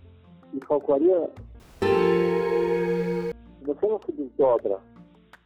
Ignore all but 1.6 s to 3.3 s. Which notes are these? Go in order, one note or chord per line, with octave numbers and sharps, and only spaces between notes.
F3 F4 G4 A4 A#4 G#5 C#7